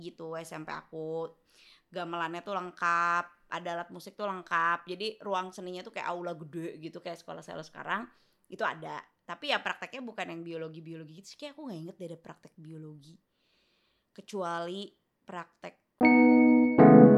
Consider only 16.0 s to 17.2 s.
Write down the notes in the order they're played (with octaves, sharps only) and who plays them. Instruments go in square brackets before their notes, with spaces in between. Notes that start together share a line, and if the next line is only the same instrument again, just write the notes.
[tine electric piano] B3 D#4 C#7
C#3 E3 G#3 A3 B3